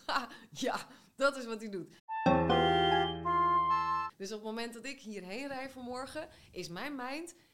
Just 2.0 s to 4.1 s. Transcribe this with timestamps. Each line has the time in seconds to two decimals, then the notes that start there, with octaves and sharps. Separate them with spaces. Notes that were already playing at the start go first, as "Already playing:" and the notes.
2.08 A5
2.26 E2 C4 C#5
2.49 B3 F4 G4 C5 G7
2.92 G#5
3.25 F4 C6
3.70 A5 E6